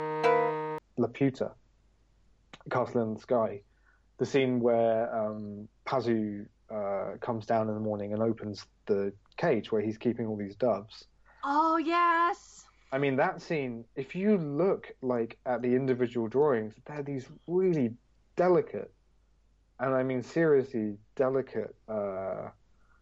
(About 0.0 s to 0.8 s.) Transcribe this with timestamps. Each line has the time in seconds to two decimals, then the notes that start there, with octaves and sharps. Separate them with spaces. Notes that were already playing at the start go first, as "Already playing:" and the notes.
Already playing: D#3
0.24 A#3 E4 B4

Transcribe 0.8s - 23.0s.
Laputa, Castle in the Sky, the scene where um, Pazu uh, comes down in the morning and opens the cage where he's keeping all these doves. Oh, yes. I mean, that scene, if you look like at the individual drawings, they're these really delicate, and I mean seriously delicate uh,